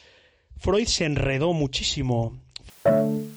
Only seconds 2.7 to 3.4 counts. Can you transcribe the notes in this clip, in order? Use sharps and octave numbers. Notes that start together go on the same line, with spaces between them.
D3 A3 C#5 E5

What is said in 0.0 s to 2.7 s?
Freud se enredó muchísimo.